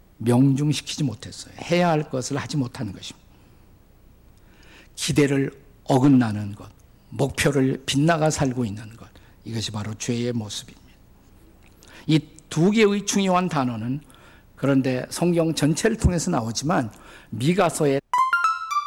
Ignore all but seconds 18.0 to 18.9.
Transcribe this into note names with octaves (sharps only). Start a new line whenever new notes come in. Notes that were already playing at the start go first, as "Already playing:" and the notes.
B5
C6
F6
E6
D6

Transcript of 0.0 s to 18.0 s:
명중시키지 못했어요. 해야 할 것을 하지 못하는 것입니다. 기대를 어긋나는 것, 목표를 빗나가 살고 있는 것, 이것이 바로 죄의 모습입니다. 이두 개의 중요한 단어는 그런데 성경 전체를 통해서 나오지만 미가서에